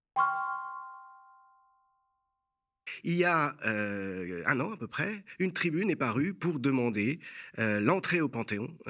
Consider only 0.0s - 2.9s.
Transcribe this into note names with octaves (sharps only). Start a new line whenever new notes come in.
G5 C6 C#6 F6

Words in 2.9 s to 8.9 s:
il y a euh, un an à peu près, une tribune est parue pour demander euh, l'entrée au Panthéon